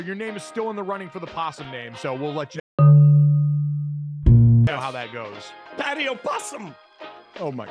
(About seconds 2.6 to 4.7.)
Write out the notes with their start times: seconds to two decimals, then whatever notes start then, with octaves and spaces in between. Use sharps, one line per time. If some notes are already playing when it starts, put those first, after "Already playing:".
2.79 D3
4.26 A#2